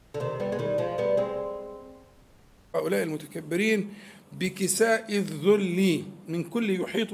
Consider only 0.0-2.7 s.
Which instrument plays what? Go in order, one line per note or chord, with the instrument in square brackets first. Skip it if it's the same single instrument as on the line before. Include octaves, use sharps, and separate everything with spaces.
[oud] D3
C3 D#3
G3 B3
G#3
D#3 G3
F3 G#3
G3 B3
G#3 C4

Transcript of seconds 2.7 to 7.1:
هؤلاء المتكبرين بكساء الذل من كل يحيط